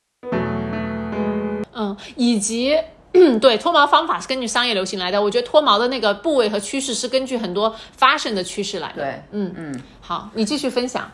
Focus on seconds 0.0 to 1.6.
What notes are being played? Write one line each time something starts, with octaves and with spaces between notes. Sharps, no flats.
B3
E2 B2 F#3 A3
A3
G#3 B3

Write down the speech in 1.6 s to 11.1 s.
嗯，以及。对，脱毛方法是根据商业流行来的。我觉得脱毛的那个部位和趋势是根据很多 fashion 的趋势来的。对，嗯嗯，好，你继续分享。